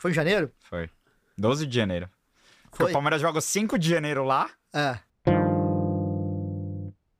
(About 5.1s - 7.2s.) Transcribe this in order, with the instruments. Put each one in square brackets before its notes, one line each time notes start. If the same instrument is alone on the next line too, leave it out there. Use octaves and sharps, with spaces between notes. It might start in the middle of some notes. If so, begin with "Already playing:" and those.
[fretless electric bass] G2 D#3 F3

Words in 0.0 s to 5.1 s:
Foi em janeiro? Foi. 12 de janeiro. Foi. o Palmeiras joga 5 de janeiro lá, É.